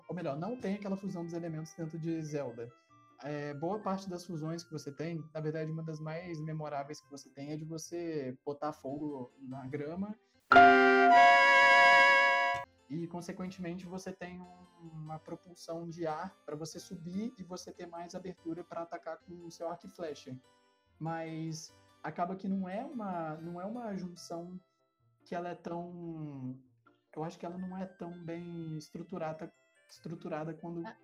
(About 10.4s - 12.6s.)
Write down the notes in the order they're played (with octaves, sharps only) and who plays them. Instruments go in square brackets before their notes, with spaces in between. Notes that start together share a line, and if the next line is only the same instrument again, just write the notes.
[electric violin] C4 G4 [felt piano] F5 F6
[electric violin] C#5 B5